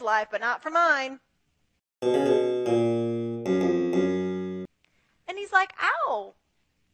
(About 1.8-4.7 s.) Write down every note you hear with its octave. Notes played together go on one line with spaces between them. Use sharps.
B2
C#3
B2
A#2
F#2
F2
F#2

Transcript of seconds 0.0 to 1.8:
life, but not for mine.